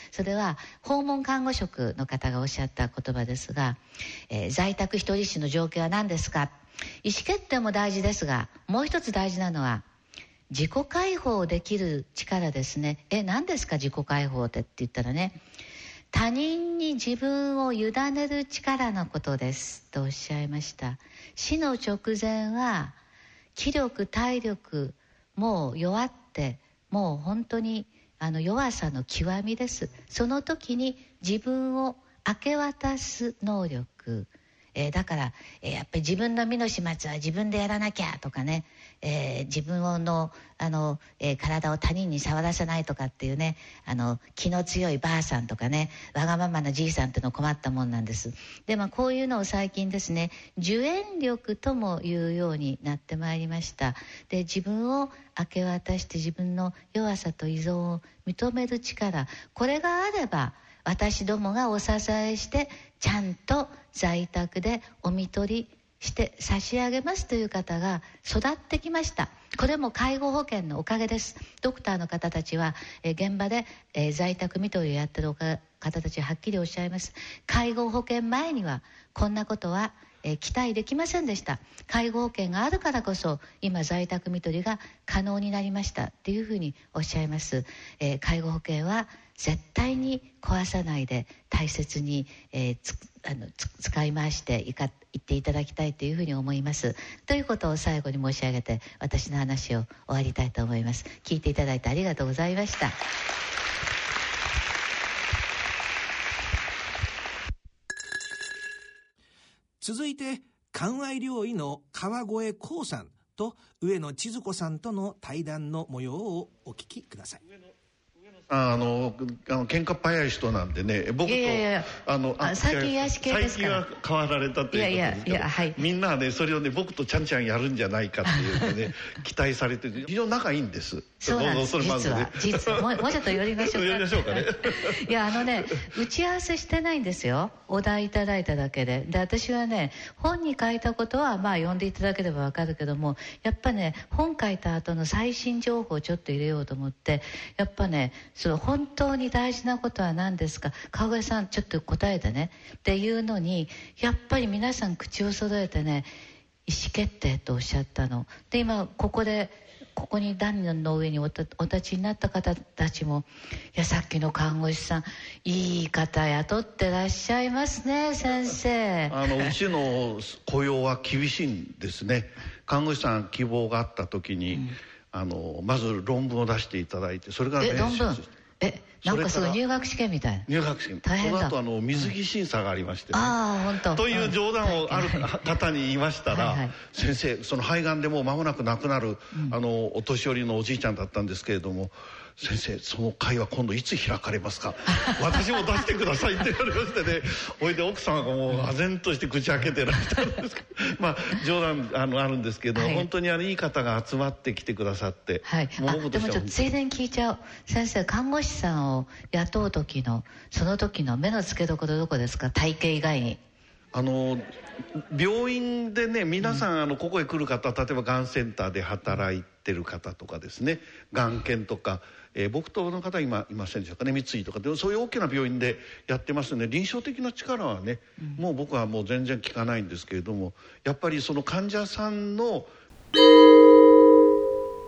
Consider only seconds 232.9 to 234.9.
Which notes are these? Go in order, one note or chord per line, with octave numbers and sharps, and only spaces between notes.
D#4 G#4 A#4 C5 B5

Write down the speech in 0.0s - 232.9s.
それは訪問看護職の方がおっしゃった言葉ですが、えー、在宅一人死の状況は何ですか？意思決定も大事ですがもう一つ大事なのは自己解放できる力ですね。え何ですか自己解放ってって言ったらね他人に自分を委ねる力のことです。とおっしゃいました。死の直前は気力体力もう弱ってもう本当にあの弱さの極みです。その時に自分を明け渡す能力。えー、だから、えー、やっぱり自分の身の始末は自分でやらなきゃとかね、えー、自分のあの、え体を他人に触らせないとかっていうねあの気の強いばあさんとかねわがままなじいさんっていうの困ったもんなんです。でまあこういうのを最近ですね受援力とも言うようになってまいりました。で自分を明け渡して自分の弱さと依存を認める力これがあれば私どもがお支えしてちゃんと在宅でお見取りして差し上げますという方が育ってきました。これも介護保険のおかげです。ドクターの方たちは、え現場で、え在宅看取りをやってる方たちははっきりおっしゃいます。介護保険前にはこんなことはえ、期待できませんでした。介護保険があるからこそ今在宅看取りが可能になりました。っていうふうにおっしゃいます、え、介護保険は絶対に壊さないで大切に、えー、あの使い回していかいっていただきたいというふうに思います。ということを最後に申し上げて私の話を終わりたいと思います。聞いていただいてありがとうございました。続いて、関愛料理の川越光さんと上野千鶴子さんとの対談の模様をお聞きください。あの、あの喧嘩っ早い人なんでね、僕と、あの、あ最近癒し系です最近は変わられたということですけど、いやいやはい、みんなはね、それをね、僕とちゃんちゃんやるんじゃないかっていうのね、期待されて非常に仲いいんです。そうなんです、実は。実は。もうもうちょっと寄りましょうか。寄りましょうかね。いや、あのね、打ち合わせしてないんですよ。お題いただいただけで。で、私はね、本に書いたことは、まあ、読んでいただければわかるけども、やっぱね、本書いた後の最新情報をちょっと入れようと思って、やっぱね、その本当にに大事なことは何ですか？川越さんちょっと答えてね。っていうのにやっぱり皆さん口を揃えてね意思決定とおっしゃったの。で今ここでここに段の上にお立ちになった方たちもいやさっきの看護師さんいい方雇ってらっしゃいますね先生。あのうちの雇用は厳しいんですね。看護師さん希望があった時に、うん、あのまず論文を出していただいてそれから論文？えなんかすごい入学試験みたいな？入学試験。大変だ。その後あの水着審査がありまして、ね、うん、ああ本当。という冗談をある方に言いましたら、はいはい、先生その肺がんでもう間もなく亡くなる、うん、あのお年寄りのおじいちゃんだったんですけれども先生その会は今度いつ開かれますか？私も出してくださいって言われましてね。ほいで奥様がもう唖然として口開けてらっしゃるんですけど。まあ冗談あのあるんですけど、はい、本当にあのいい方が集まってきてくださって。はい。もうでもちょっとついでに。聞いちゃう先生看護師さんを雇う時のその時の目の付けどころどこですか？体型以外に。あの病院でね皆さん、うん、あのここへ来る方例えばがんセンターで働いてる方とかですね。がん研とか、えー、僕との方今いませんでしたかね。三井とかでそういう大きな病院でやってますので臨床的な力はね、うん、もう僕はもう全然効かないんですけれどもやっぱりその患者さんの